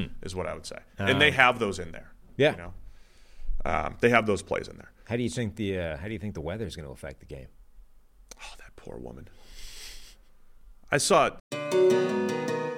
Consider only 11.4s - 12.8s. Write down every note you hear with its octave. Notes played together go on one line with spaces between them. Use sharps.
D3
F#3
D#3 B3
G#2
D#3
D#3